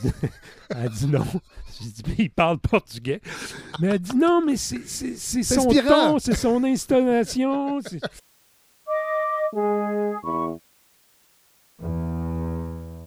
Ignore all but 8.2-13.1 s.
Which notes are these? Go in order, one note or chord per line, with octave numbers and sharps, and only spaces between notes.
D#5 D6
G#3 G#4
E2 B5 C#6
E2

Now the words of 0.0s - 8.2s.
Elle a dit non. J'ai dit, mais il parle portugais. Mais elle a dit non, mais c'est son inspirant. ton, c'est son installation.